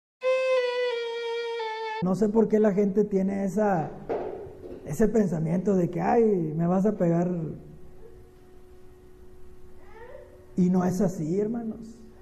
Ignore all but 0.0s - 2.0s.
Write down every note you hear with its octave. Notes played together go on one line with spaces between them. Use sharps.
C5
B4
A#4
A4